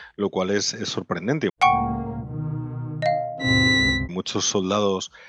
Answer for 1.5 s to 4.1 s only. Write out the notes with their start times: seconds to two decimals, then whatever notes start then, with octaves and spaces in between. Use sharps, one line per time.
1.61 C#2 A2 A#3 F#5 G5 C#6
2.24 B2 D#3
3.02 D#5 F5
3.41 D#2 G#2 B2 C4 B6
3.77 G1 C#2 C3